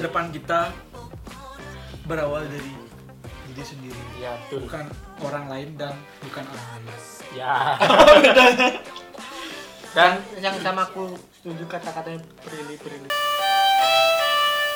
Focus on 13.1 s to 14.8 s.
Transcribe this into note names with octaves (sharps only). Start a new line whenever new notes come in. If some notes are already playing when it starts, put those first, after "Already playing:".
Already playing: D5
G5
E5
D5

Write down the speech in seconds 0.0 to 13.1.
depan kita berawal dari diri sendiri. ya betul. Bukan orang lain dan bukan orang lain. ya dan yang sama aku setuju kata-katanya Prilly Prilly